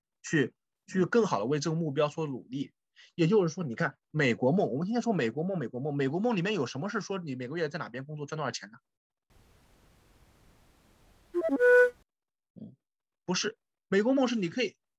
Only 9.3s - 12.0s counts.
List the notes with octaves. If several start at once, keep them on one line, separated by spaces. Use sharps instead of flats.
F4
E5
C#4
B4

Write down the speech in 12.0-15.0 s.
嗯，不是，美国梦是你可以